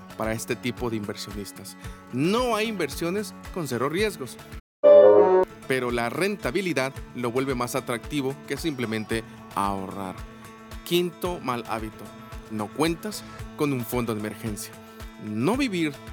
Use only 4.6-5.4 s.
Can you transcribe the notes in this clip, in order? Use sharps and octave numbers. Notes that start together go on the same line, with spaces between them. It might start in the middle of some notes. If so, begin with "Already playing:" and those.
G#2 D5
G#2
F#3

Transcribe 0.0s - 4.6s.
para este tipo de inversionistas. No hay inversiones con cero riesgos,